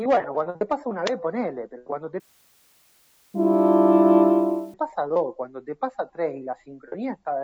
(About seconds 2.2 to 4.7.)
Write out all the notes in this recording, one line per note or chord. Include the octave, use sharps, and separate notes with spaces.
G3 D4 E4 F4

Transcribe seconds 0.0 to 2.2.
bueno, cuando te pasa una vez, ponele, pero cuando te